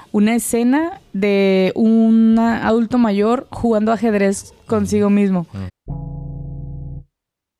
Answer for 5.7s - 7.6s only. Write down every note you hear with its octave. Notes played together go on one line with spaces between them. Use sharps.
D#1 C#3 E3